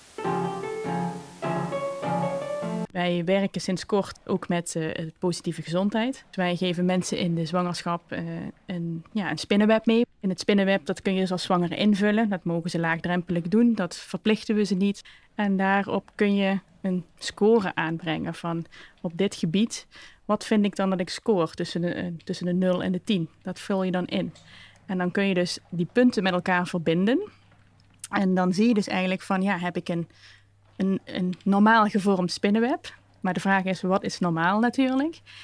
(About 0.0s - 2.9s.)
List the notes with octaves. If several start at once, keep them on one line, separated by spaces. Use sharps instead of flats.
A4
F2 C#3 F3 G4
G4
A4
F2 C#3 F3
D2 C#3 F3 E5
C#5
D2 C#3 F3 D5
C#5
D5
F3 A3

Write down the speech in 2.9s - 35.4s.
Wij werken sinds kort ook met eh, positieve gezondheid. Dus wij geven mensen in de zwangerschap eh, een, ja, een spinnenweb mee. In het spinnenweb dat kun je dus als zwangere invullen. Dat mogen ze laagdrempelig doen. Dat verplichten we ze niet. En daarop kun je een score aanbrengen van op dit gebied. Wat vind ik dan dat ik score tussen de, tussen de 0 en de 10? Dat vul je dan in. En dan kun je dus die punten met elkaar verbinden. En dan zie je dus eigenlijk van, ja, heb ik een, een, een normaal gevormd spinnenweb? Maar de vraag is, wat is normaal natuurlijk?